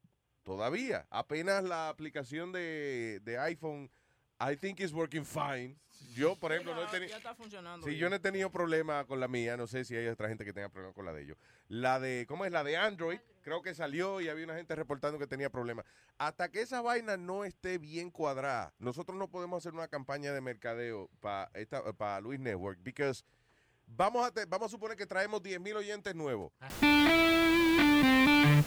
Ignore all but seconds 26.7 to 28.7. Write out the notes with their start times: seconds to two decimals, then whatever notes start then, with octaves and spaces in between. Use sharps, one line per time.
26.83 D4
27.06 E4
27.78 D4
28.03 C4
28.27 D4
28.43 D3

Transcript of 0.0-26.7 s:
Todavía. Apenas la aplicación de, de iPhone, I think is working fine. Yo, por ejemplo, no he tenido... Ya está funcionando. Sí, yo no he tenido problema con la mía, no sé si hay otra gente que tenga problema con la de ellos. La de, ¿cómo es? La de Android, creo que salió y había una gente reportando que tenía problemas. Hasta que esa vaina no esté bien cuadrada, nosotros no podemos hacer una campaña de mercadeo para para Luis Network, because vamos a, te- vamos a suponer que traemos 10 mil oyentes nuevos.